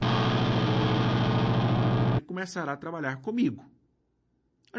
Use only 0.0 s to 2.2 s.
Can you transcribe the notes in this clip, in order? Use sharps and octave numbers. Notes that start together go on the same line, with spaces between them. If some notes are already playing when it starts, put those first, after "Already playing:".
B1 A2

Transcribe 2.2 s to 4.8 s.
começará a trabalhar comigo. A